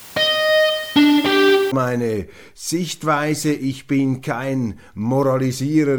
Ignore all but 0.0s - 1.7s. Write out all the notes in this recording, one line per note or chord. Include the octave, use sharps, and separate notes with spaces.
D#5
D4
G4 G5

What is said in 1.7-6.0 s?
meine Sichtweise. Ich bin kein Moralisierer,